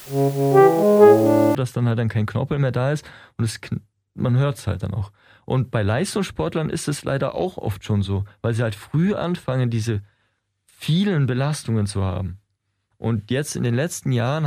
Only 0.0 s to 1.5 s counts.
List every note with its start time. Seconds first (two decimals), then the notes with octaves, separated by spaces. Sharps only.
0.08 C#3
0.32 C#3
0.54 E3 G4
0.77 G#3
0.99 A2 G#4
1.22 D4